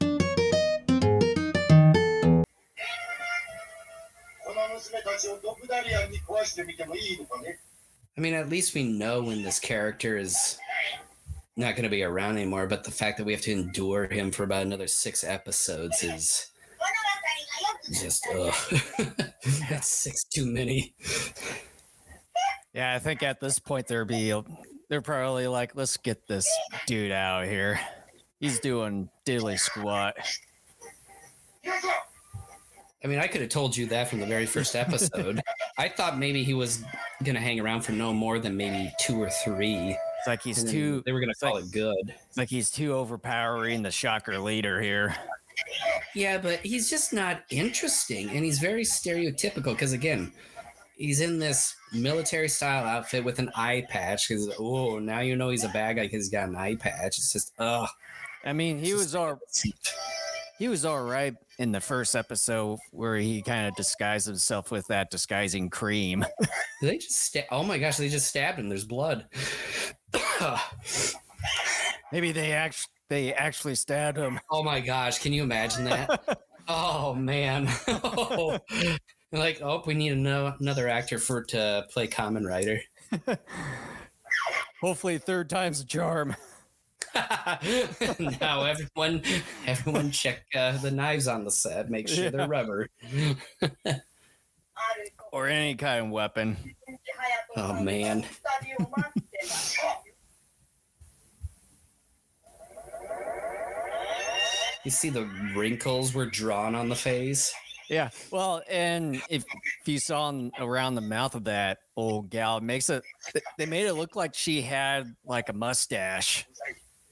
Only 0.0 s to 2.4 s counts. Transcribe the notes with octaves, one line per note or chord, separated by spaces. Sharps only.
D4
C#5
A#4
D#5
C4
G#2
A#4
D#4
D5
D#3
A4
E2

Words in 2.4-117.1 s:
I mean, at least we know when this character is not going to be around anymore, but the fact that we have to endure him for about another six episodes is just, ugh. That's six too many. Yeah, I think at this point there be they're probably like, let's get this dude out here. He's doing diddly squat. I mean, I could have told you that from the very first episode. I thought maybe he was gonna hang around for no more than maybe two or three. It's like he's too. They were gonna call like, it good. It's like he's too overpowering the shocker leader here. Yeah, but he's just not interesting, and he's very stereotypical. Because again, he's in this military style outfit with an eye patch. Because oh, now you know he's a bad guy because he's got an eye patch. It's just ugh. I mean, he was our he was all right in the first episode where he kind of disguised himself with that disguising cream. They just sta- oh my gosh, they just stabbed him. There's blood. Maybe they actually they actually stabbed him. oh my gosh, can you imagine that? oh man. oh. Like, oh, we need ano- another actor for to play Kamen Rider. Hopefully, third time's a charm. now everyone, everyone, check uh, the knives on the set. Make sure yeah. they're rubber or any kind of weapon. Oh man. you see the wrinkles were drawn on the face. Yeah. Well, and if, if you saw around the mouth of that old gal, it makes it, they made it look like she had like a mustache.